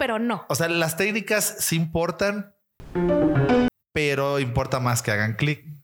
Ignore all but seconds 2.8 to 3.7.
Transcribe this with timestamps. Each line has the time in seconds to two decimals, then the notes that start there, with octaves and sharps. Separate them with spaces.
2.95 F3
3.09 D4
3.22 D#3
3.35 C#3
3.49 B3